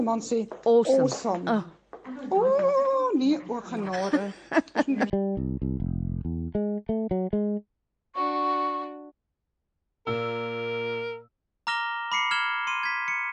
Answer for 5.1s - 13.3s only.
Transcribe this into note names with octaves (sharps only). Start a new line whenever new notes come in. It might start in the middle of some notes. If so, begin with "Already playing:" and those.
G3
C2
C2
F1
E2
G#3
A3
F#3
G#3
D4 F#4 C#6
A#2 A#4 E6
A#5 D6 F6 A#6 E7 G7
B5 D6 C7 C#7
F6 G#6 E7 G7
C6 D#7
G#6 B6
C#7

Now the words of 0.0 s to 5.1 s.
man sê, Awesome. awesome. Ah. O, oh, nee, o genade. Ek moet